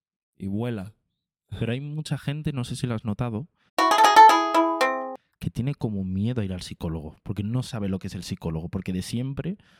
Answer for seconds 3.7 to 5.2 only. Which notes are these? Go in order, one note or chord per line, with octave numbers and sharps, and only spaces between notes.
E4 F#4
G#4
A4
F#3 G#4
A4
E4 G#4
E4
C4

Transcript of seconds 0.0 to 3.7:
y vuela. Pero hay mucha gente, no sé si lo has notado,